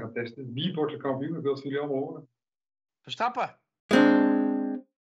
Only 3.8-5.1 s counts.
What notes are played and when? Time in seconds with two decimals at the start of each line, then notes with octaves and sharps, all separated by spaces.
3.91 G#3 C4 D4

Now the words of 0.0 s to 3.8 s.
gaan testen. Wie wordt de kampioen? Dat wil het jullie allemaal horen. Verstappen,